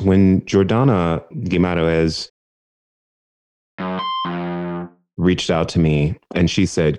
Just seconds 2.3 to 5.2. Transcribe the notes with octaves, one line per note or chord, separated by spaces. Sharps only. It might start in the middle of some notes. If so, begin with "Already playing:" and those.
F#2
C6
F2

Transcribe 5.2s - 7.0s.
reached out to me and she said,